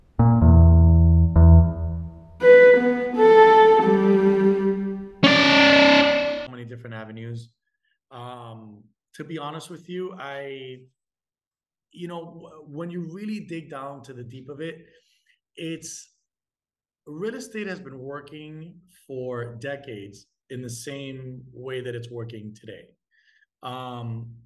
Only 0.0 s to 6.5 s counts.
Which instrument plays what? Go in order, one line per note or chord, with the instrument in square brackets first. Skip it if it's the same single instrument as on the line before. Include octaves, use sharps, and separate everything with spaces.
[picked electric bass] A#2
E2
E2
[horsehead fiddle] B4
B3
A4
G3
[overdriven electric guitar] C#4 D5